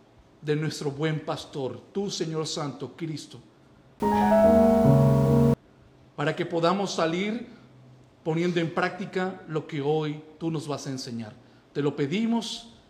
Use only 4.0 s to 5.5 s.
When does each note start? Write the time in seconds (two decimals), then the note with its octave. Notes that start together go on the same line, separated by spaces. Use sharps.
4.02 G#3 A#5
4.12 G#5
4.21 F#5
4.31 E5 G#5
4.44 D#2
4.84 C#3
5.25 D#2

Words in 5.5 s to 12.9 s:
para que podamos salir poniendo en práctica lo que hoy tú nos vas a enseñar. Te lo pedimos